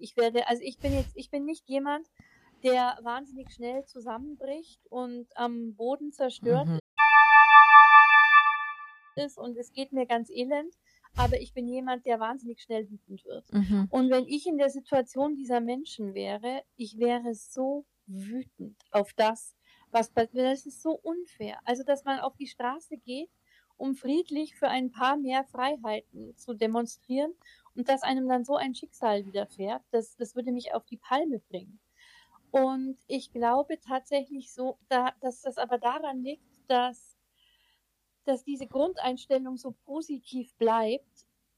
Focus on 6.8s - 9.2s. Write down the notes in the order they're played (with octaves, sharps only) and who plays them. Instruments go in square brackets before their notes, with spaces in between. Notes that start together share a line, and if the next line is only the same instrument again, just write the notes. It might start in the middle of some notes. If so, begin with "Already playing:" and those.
[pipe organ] A5 D6